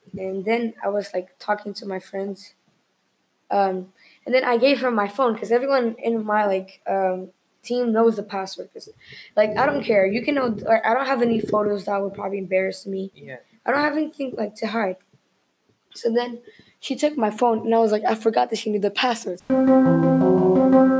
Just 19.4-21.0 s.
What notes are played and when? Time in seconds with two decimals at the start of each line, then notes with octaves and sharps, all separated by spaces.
19.50 C4
19.67 C4
19.86 E3
20.03 C4
20.21 F#3
20.38 F#3
20.55 C4
20.73 C4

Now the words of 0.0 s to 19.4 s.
and then I was like talking to my friends. Um, and then I gave her my phone because everyone in my like um, team knows the password. Cause like I don't care. You can know. Like, I don't have any photos that would probably embarrass me. Yeah. I don't have anything like to hide. So then she took my phone and I was like, I forgot that she knew the password.